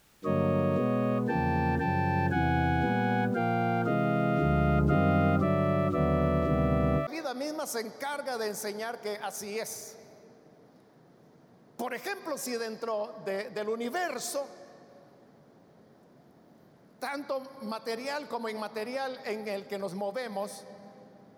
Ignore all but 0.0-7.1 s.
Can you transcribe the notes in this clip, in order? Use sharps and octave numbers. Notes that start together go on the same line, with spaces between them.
G2 D3 F#3 A#3 C#5 D#5
B2 G#3 B3
E2 C#3 F3 A#3 G5 A5
F#2 C#3 F3 G5 A5
E2 C3 E3 F#5 G#5
A#2 G3 B3
A#2 F3 A#3 F5 G5
C3 E3 G#3 D#5 F5
D2 D3 F3 G#3
F#2 D#3 G3 C4 D#5 F5
G2 D3 F#3 D5 E5
D#2 D3 F#3 B3 D5 E5
D2 C3 D#3 G3 B3